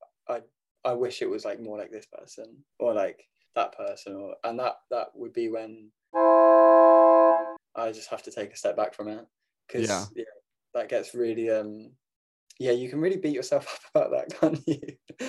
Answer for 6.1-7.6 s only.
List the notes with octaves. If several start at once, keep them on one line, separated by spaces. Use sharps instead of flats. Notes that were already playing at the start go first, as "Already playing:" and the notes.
E4 C5 G#5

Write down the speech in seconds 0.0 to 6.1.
I, I wish it was like more like this person or like that person, or and that that would be when